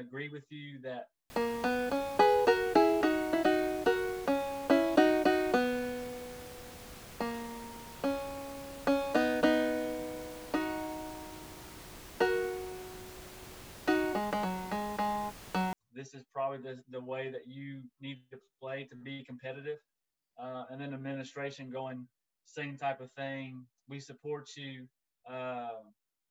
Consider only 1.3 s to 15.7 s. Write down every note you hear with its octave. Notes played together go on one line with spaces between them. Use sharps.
A#3
B3
C#4
G#4 B4
F#4 A#4
E4 G#4
D#4 F#4
E4
D#4 F#4
F#4 A#4
C#4
C#4 E4
D#4 F#4
D#4 F#4
B3
A#3
C#4
C#4
B3 D#4
B3 D#4
D#4 F#4
F#4 A#4
D#4 F#4
G#3
G#3
F#3
G#3
G#3
F#3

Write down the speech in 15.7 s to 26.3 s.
this is probably the, the way that you need to play to be competitive. Uh, and then administration going same type of thing. We support you. Uh,